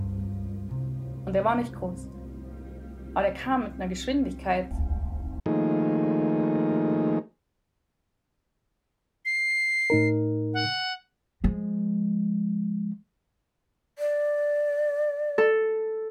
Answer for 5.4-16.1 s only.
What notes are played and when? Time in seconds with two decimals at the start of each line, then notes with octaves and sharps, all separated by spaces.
5.46 D#3 F3 A3 A#3 D#4 G#4
9.25 C7
9.90 A2 D#4 A#4
10.54 F#5
11.44 F3 G#3
13.99 D5
15.38 A4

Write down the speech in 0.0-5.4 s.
Und der war nicht groß. Aber der kam mit einer Geschwindigkeit